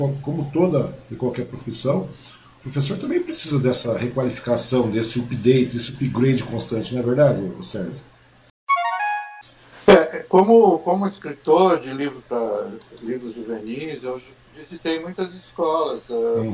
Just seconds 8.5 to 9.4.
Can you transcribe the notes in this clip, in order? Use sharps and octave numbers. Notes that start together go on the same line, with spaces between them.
C#6
F5
A#5
F#5
G#5